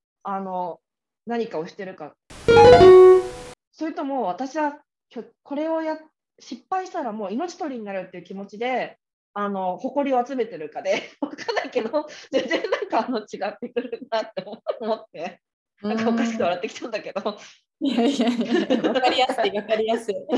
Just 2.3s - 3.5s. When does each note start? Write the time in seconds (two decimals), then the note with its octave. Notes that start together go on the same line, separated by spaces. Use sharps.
2.48 A#4
2.56 G#5
2.64 B4
2.72 F5
2.80 F#4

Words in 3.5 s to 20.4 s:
それとも私はこれをや失敗したらもう命取りになるっていう気持ちであの誇りを集めてるかで 分かんないけど全然なんかあの違ってくるなって思ってなんかおかしく笑ってきたんだけど。いやいやいや分かりやすい分かりやすい。